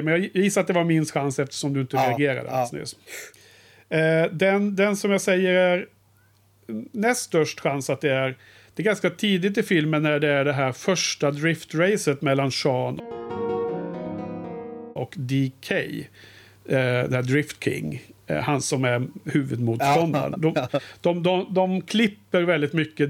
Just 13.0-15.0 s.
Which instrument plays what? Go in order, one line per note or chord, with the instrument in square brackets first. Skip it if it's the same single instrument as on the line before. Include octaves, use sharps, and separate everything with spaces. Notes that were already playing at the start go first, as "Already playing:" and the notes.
Already playing: [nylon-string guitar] A#3
F4 G#4
G#2 F#4 A#4
F#4 A#4
F3 D4 F4
B3 D#4
G#2
B3
A#3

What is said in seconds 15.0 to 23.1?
och DK. Eh, det här Drift King. Eh, han som är huvudmotståndaren. De, de, de, de klipper väldigt mycket.